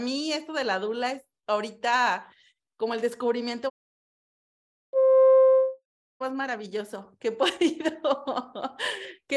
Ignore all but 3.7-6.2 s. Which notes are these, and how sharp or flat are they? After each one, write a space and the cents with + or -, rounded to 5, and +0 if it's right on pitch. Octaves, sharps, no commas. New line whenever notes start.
C5 +5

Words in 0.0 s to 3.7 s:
mí esto de la dula es ahorita como el descubrimiento